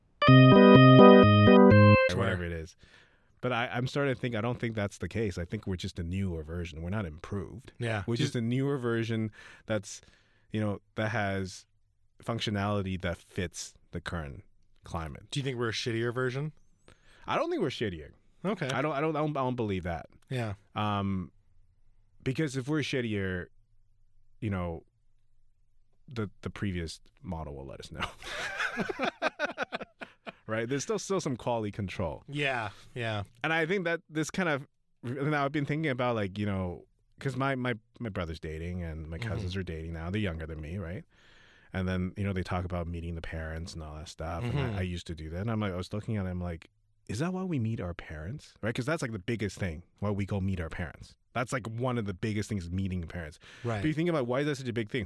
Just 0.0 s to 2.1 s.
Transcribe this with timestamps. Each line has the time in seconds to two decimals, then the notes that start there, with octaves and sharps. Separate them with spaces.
0.22 D5
0.27 C3 D#5
0.52 G3 B3
0.75 C3
0.99 G3 B3
1.23 G#2
1.47 G3 B3
1.71 G#2 C5